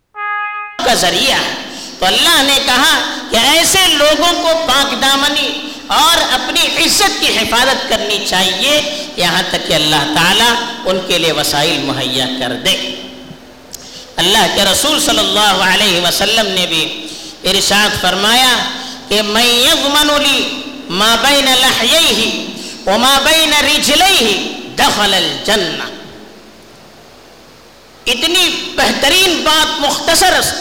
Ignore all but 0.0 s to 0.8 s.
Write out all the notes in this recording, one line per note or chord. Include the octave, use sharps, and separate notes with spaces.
G#4